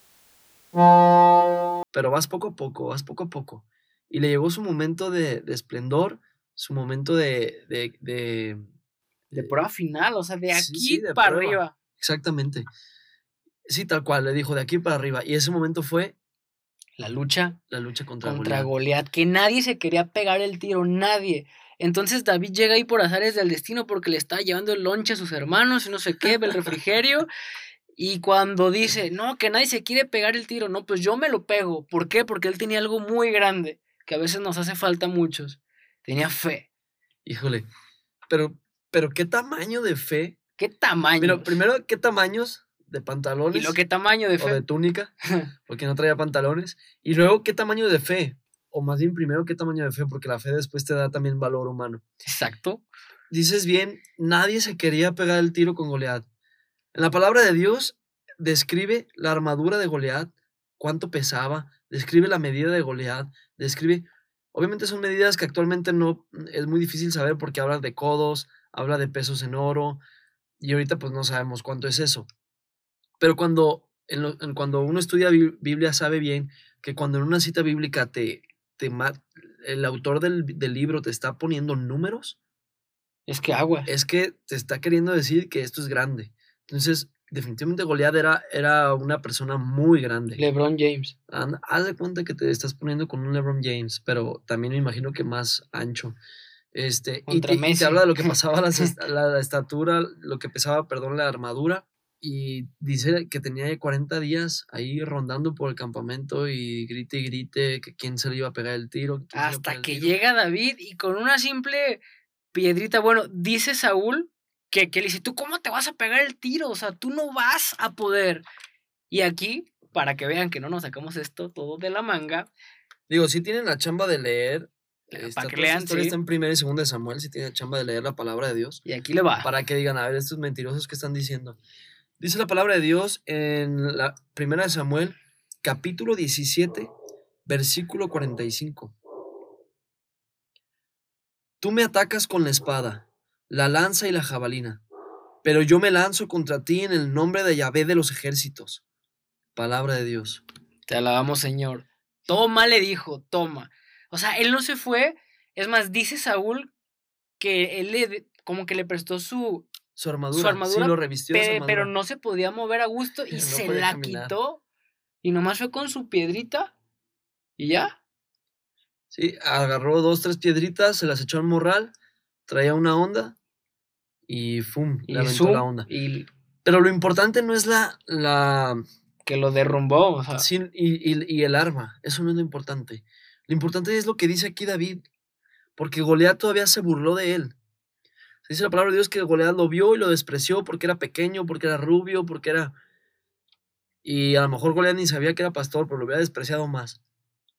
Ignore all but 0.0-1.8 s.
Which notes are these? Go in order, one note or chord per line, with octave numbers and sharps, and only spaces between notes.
F3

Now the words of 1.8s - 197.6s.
pero vas poco a poco, vas poco a poco. Y le llegó su momento de, de esplendor, su momento de, de, de- De prueba final, o sea, de aquí sí, para prueba. arriba. Exactamente. Sí, tal cual, le dijo de aquí para arriba. Y ese momento fue La lucha la lucha contra, contra Goliat. Goliat, que nadie se quería pegar el tiro, nadie. Entonces David llega ahí por azares del destino porque le está llevando el lonche a sus hermanos y no sé qué, el refrigerio. Y cuando dice, no, que nadie se quiere pegar el tiro, no, pues yo me lo pego. ¿Por qué? Porque él tenía algo muy grande, que a veces nos hace falta a muchos. Tenía fe. Híjole. Pero, pero qué tamaño de fe. ¿Qué tamaño? Pero primero, qué tamaños de pantalones y lo que tamaño de o de fe. túnica, porque no traía pantalones. Y luego, qué tamaño de fe. O más bien, primero, qué tamaño de fe, porque la fe después te da también valor humano. Exacto. dices bien, nadie se quería pegar el tiro con Goliat. En la palabra de Dios describe la armadura de Goliat, cuánto pesaba, describe la medida de Goliat, describe, obviamente son medidas que actualmente no es muy difícil saber porque habla de codos, habla de pesos en oro y ahorita pues no sabemos cuánto es eso. Pero cuando en lo- en cuando uno estudia Bi- Biblia sabe bien que cuando en una cita bíblica te, te el autor del, del libro te está poniendo números, Es que agua. es que te está queriendo decir que esto es grande. Entonces, definitivamente Goliat era, era una persona muy grande. LeBron James. Haz de cuenta que te estás poniendo con un LeBron James, pero también me imagino que más ancho. Este, y te, y te Messi. habla de lo que pasaba la, la- estatura, lo que pesaba, perdón, la armadura. Y dice que tenía 40 días ahí rondando por el campamento y grite y grite que quién se le iba a pegar el tiro. Hasta que tiro. llega David y con una simple piedrita, bueno, dice Saúl que, que le dice, ¿tú cómo te vas a pegar el tiro? O sea, tú no vas a poder. Y aquí, para que vean que no nos sacamos esto todo de la manga, Digo, si tienen la chamba de leer. Esta- para que lean, historia sí. Está en primera y segunda de Samuel, si tienen la chamba de leer la palabra de Dios. y aquí le va. para que digan, a ver, estos mentirosos que están diciendo. Dice la palabra de Dios en la primera de Samuel, capítulo 17, versículo 45. Tú me atacas con la espada, la lanza y la jabalina, pero yo me lanzo contra ti en el nombre de Yahvé de los ejércitos. Palabra de Dios. Te alabamos, Señor. Toma, le dijo, toma. O sea, él no se fue. Es más, dice Saúl que él le, como que le prestó su, Su armadura. Su armadura, sí, lo revistió Pe- armadura. pero no se podía mover a gusto y No se la caminar. quitó y nomás fue con su piedrita y ya. Sí, agarró dos, tres piedritas, se las echó al morral, traía una onda y ¡fum! Y le aventó zoom, la onda. y Pero lo importante no es la, la que lo derrumbó, o sea, sí, y, y- y el arma, eso no es lo importante. Lo importante es lo que dice aquí David, porque Goliat todavía se burló de él. Dice la palabra de Dios que Goliat lo vio y lo despreció porque era pequeño, porque era rubio, porque era... Y a lo mejor Goliat ni sabía que era pastor, pero lo había despreciado más.